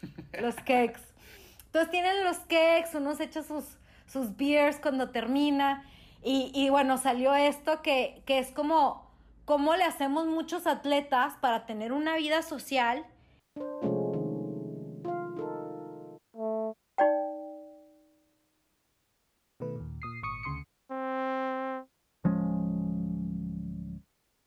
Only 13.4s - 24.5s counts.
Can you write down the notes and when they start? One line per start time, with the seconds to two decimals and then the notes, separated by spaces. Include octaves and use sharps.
13.56 D4 C5
13.82 C3 F3 G#3 A3 C#4 F4
14.13 D#3
15.05 F4 F5
15.37 D#4 A4 A#4
16.37 A3
16.98 D#4 D5 G5
19.60 B2 D#3 A3 B4
19.76 D#2 A#2
20.02 A#2 D#6 C7
20.23 G#1 A#2 C#6 D#6 C#7
20.43 D2 C#3 C6 D#6 C#7
20.91 C4
22.24 D1 F3 G#3 C#4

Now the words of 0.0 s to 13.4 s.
Los kegs. Entonces tienen los kegs, uno se echa sus, sus beers cuando termina. Y, y bueno, salió esto que, que es como, cómo le hacemos muchos atletas para tener una vida social